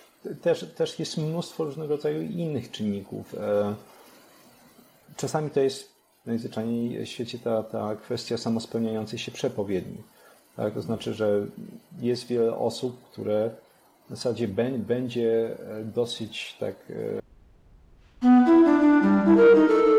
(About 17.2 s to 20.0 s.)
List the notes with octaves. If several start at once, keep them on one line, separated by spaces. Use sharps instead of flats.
B3
E4
D4
D4
G3
E4
A#4
D#4
A4